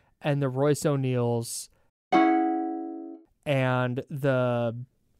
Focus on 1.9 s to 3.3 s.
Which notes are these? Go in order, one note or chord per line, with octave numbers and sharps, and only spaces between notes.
C#4 E4 G#4 F#5